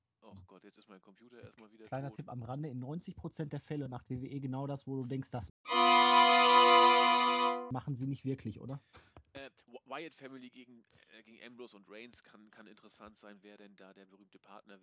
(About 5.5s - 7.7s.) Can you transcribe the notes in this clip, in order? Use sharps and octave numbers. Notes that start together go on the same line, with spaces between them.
B3 F4 B5 C6 D6 D#6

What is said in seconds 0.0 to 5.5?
Oh Gott, jetzt ist mein Computer erstmal wieder Kleiner tot. Tipp am Rande: In 90% der Fälle macht WWE genau das, wo du denkst, das